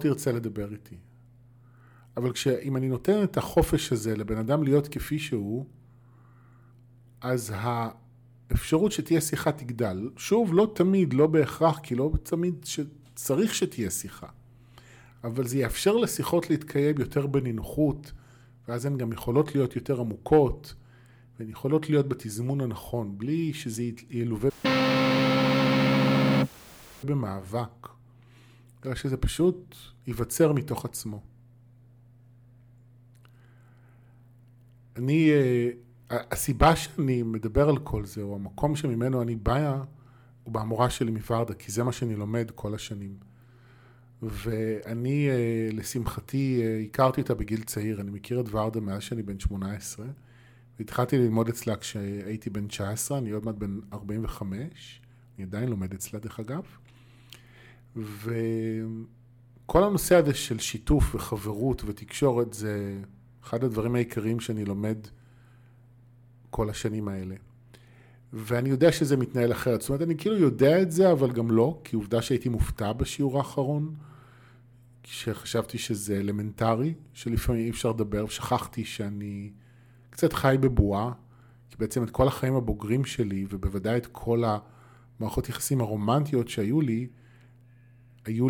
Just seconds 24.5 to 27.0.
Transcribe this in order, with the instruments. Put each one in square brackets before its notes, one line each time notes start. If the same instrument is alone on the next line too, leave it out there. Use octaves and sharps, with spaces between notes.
[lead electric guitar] C#2 C4